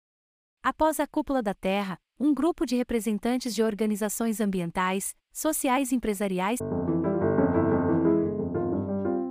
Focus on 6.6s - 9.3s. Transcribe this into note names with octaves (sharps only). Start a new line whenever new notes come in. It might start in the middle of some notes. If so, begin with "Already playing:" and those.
Already playing: G1
F2
E3
G3 E4
F4
G1 E4
F2 C#4
G1 E4
F2
E3
G#3 E4
G1
F2
G#1 F4
G2
G3
C4 F4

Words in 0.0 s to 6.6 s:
Após a Cúpula da Terra, um grupo de representantes de organizações ambientais, sociais e empresariais